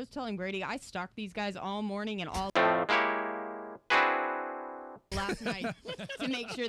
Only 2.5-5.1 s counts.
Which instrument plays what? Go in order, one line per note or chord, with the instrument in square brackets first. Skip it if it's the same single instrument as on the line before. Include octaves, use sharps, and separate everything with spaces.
[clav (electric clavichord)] F2 A2 F3 A3 C4
G#3 A#3 E4 G4 C#5
C4 D4 E4 F#4 G#4 B4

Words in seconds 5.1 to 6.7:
last night to make sure